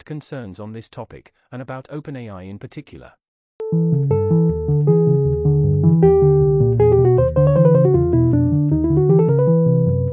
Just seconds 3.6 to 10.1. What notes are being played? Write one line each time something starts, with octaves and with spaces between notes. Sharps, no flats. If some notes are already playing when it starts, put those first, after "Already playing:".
Already playing: A4
E3
C#3
G2 A4
E3
D#2
D3
E3 G#4
C#3
D#2
D3
G2
E3
D#2 G4
D3
C2
A#2
E2 G#4
G4
B2
F#4
D#2 C5
D3 C5
C#5
E3 C5
B4
C#3 C5
F#4
E2 F4
B2 E4
F2 D4
D3
D#2 D#4
E4
D3
F#4
E3 G4
A4
C#3 A#4
B4
E3
C3
F#2